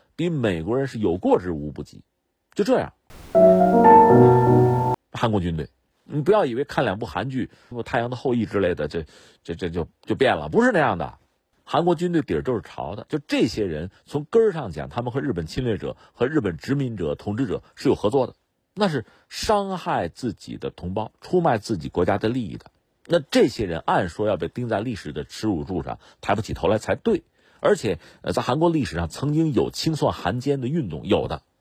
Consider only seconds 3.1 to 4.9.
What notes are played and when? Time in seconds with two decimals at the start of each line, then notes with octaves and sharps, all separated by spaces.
3.35 F#3 E5
3.60 F5
3.73 A#3
3.84 A5
4.10 B2
4.47 B2